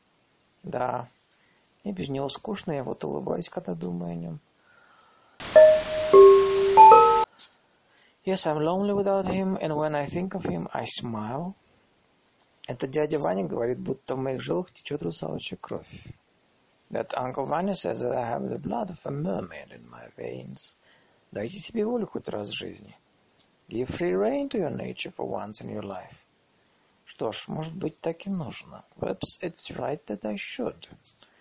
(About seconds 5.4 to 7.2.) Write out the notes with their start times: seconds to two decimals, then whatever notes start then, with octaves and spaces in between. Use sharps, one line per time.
5.56 D#5
6.13 G4
6.77 A5
6.92 A#4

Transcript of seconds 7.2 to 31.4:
Yes, I'm lonely without him, and when I think of him, I smile. Это дядя Ваня говорит, будто в моих жилах течет русалочья кровь. that Uncle Vanya says that I have the blood of a mermaid in my veins. Дайте себе волю хоть раз в жизни. Give free rein to your nature for once in your life. Что ж, может быть, так и нужно. Perhaps it's right that I should.